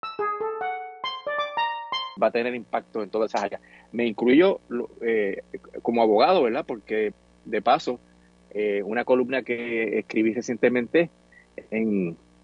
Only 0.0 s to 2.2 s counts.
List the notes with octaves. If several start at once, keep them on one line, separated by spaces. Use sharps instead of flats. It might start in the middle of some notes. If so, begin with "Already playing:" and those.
E6
G#4
A4
F#5
C6
D5
D6
A#5
C6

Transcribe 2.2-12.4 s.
va a tener impacto en todas esas áreas. Me incluyo eh, como abogado, ¿verdad? Porque de paso, eh, una columna que escribí recientemente en,